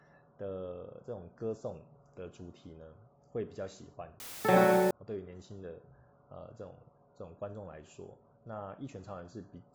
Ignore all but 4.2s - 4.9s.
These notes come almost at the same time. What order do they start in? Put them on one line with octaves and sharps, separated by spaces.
A4 F#3 G3 F#4